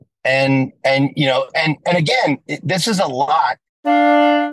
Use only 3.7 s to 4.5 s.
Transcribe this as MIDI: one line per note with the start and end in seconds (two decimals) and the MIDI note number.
3.86 4.47 62
3.86 4.45 77